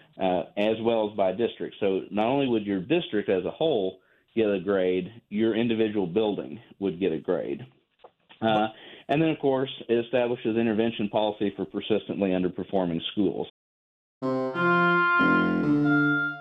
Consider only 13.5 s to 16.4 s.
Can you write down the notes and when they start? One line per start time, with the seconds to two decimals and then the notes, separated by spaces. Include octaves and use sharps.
14.22 C3
14.55 F3 F4
15.19 F1
15.63 D3
15.84 F5